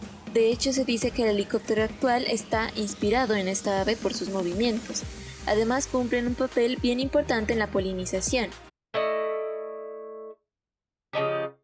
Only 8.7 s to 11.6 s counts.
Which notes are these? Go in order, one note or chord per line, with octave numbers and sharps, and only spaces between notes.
A3 E4 D5 D#5
C#3 F3 D#4 G4